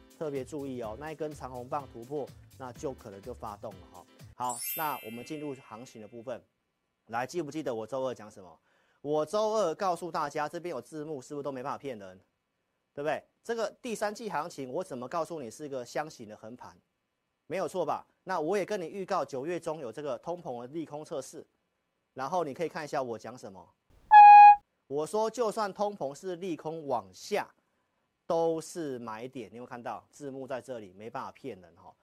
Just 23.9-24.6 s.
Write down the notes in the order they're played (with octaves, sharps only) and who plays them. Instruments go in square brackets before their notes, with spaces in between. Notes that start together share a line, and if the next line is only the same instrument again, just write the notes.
[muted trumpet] G#5